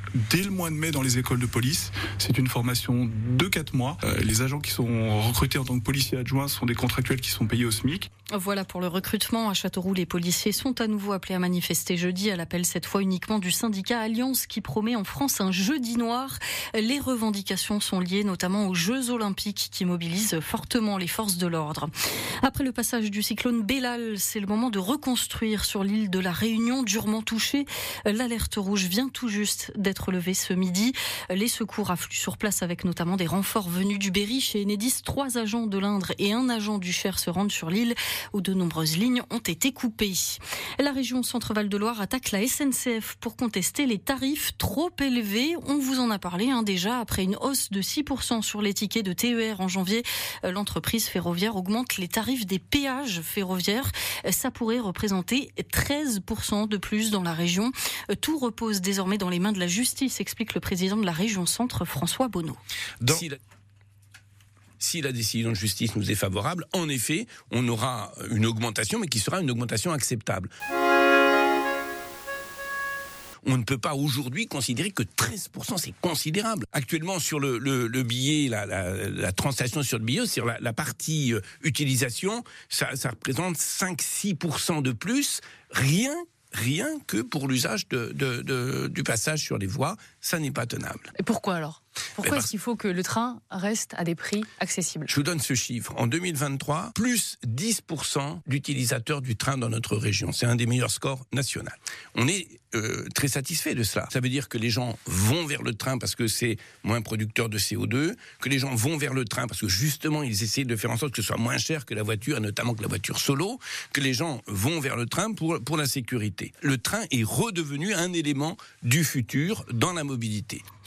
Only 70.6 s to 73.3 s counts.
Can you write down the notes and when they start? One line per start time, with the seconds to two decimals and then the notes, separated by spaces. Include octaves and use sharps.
70.61 G#5
70.69 C#4 F4 G#4 F5
70.82 F5
70.91 G#5
71.11 G#5
71.32 D#5
71.64 C#5
72.27 C#5
72.58 C#5